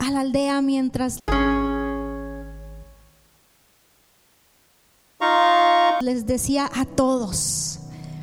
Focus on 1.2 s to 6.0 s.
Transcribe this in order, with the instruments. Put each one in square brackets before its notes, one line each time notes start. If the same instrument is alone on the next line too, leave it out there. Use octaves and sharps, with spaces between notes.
[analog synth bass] G#1 [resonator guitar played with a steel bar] C#4 G#4
[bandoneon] D#4 F4 F5 A#5 C#6